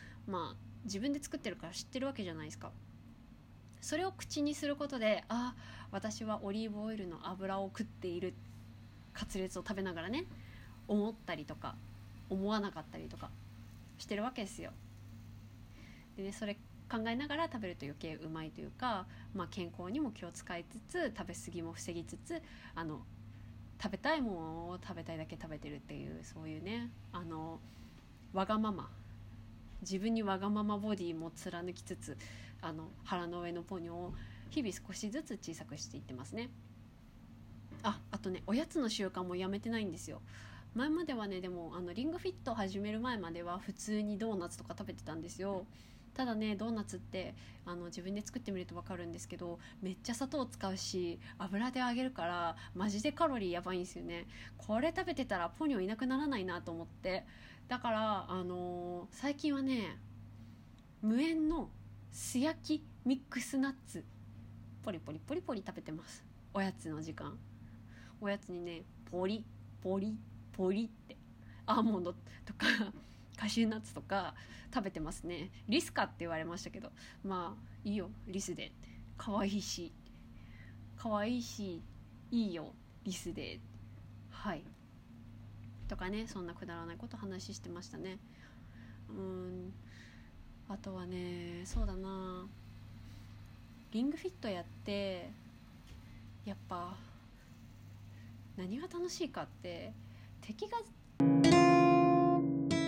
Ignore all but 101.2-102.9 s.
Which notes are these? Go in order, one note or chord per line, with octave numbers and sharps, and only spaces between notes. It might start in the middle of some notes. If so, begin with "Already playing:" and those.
Already playing: D#2 C#3 E3
E4
F4
E4